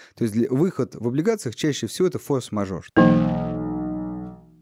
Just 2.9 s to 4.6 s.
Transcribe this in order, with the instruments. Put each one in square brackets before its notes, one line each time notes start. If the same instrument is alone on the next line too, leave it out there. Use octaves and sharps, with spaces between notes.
[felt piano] B1 [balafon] E3 A#3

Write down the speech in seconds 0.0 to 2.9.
То есть для, выход в облигациях чаще всего это форс-мажор.